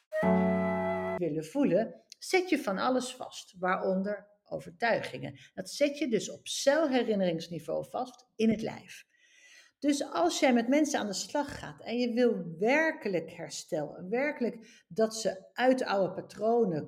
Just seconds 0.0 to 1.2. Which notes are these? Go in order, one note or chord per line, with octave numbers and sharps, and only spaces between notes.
D#5
F#2 F#3 A3 E5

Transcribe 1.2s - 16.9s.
willen voelen, zet je van alles vast, waaronder overtuigingen. Dat zet je dus op celherinneringsniveau vast in het lijf. Dus als jij met mensen aan de slag gaat en je wil werkelijk herstellen, werkelijk dat ze uit oude patronen